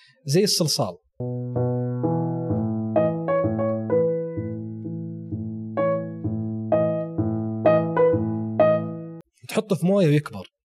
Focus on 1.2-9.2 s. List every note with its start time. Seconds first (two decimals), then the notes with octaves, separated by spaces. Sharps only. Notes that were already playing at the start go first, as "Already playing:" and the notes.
Already playing: B2
1.56 B2
2.03 E3
2.50 A2
2.96 E3 D#5
3.28 C#5
3.44 A2
3.59 C#5
3.90 E3 B4
4.36 A2
4.84 E3
5.31 A2
5.77 E3 C#5
6.24 A2
6.72 E3 D#5
7.18 A2
7.65 E3 D#5
7.97 B4
8.13 A2
8.59 E3 D#5